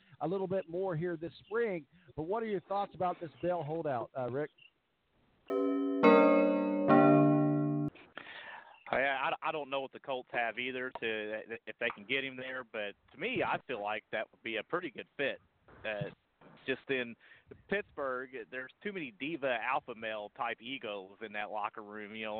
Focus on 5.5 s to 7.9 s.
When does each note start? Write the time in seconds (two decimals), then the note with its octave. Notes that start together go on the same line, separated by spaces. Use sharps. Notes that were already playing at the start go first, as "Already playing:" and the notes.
Already playing: C#4 G4 B4 E5
6.03 G3 A#3 D4 A#4 C#5
6.88 D3 A#3 D4